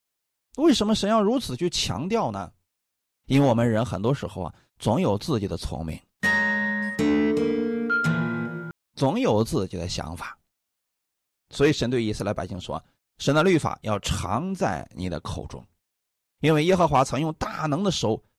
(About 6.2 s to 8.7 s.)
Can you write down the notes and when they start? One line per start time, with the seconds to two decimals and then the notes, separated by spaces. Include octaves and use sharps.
6.23 G#3 C#5 A#5 A#6
6.99 A3 D4
7.37 A#3
7.90 F6
8.04 A#2 E3 F3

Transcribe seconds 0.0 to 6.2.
为什么神要如此去强调呢？因为我们人很多时候啊，总有自己的聪明，